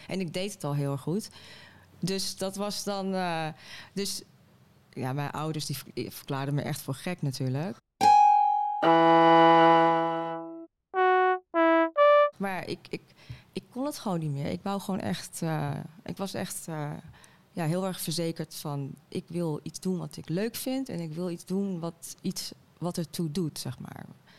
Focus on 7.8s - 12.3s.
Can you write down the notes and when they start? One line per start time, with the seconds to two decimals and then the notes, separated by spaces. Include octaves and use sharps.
8.01 G5 G#5
8.83 E3
10.95 F#4
11.55 E4
11.97 D5